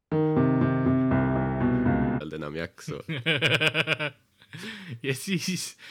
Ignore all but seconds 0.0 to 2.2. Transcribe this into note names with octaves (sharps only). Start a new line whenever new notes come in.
D#3
C3
C3
C3
C2
C2
B2
C#2